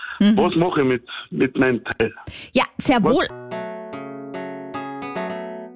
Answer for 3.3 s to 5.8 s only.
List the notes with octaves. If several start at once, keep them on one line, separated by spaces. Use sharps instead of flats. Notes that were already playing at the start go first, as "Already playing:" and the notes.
Already playing: B2 F#4
F#3 A3
C#3
F#3 A3
C#3 G#4
B3
F#3 A3
A3